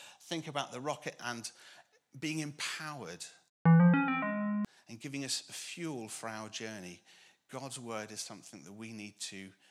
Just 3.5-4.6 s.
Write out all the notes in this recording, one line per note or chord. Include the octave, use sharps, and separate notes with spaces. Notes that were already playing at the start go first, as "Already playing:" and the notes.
E3
F3
C#4
C4
G#3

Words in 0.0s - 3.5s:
think about the rocket and being empowered